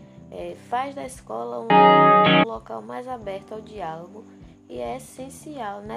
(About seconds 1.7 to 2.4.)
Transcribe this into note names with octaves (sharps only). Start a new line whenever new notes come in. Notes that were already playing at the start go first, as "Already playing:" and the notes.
Already playing: D#3 F#3 C#4 D#4 G#4
D#3 F#3 C#4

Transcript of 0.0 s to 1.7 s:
É, faz da escola um